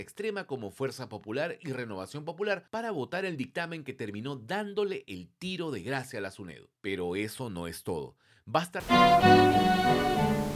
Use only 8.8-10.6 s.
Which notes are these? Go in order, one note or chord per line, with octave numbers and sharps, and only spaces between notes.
D3 F#3 B3 F4 F5
G#2 F3 B3 D4 F#4 F#5
G#2 D#3 F#3 F#4 F#5
D3 G#3 B3
D2 D3 G#3 D4